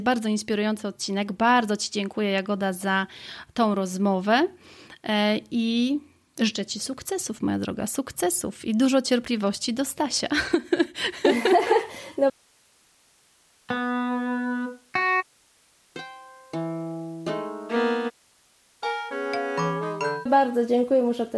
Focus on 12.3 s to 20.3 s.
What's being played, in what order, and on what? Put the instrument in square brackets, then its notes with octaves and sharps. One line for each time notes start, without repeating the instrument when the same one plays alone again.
[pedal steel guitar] B3
F#4
[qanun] C5 G5
E3
G#3 A3 D#4
[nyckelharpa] A#3 B3
[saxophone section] A#4 [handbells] G#5
[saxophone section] B3 C#4 [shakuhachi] G#4
[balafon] F5
[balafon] E3 [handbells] B5 D6
[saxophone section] G#3 D#4
[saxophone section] D3 [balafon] A4 [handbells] B5 G6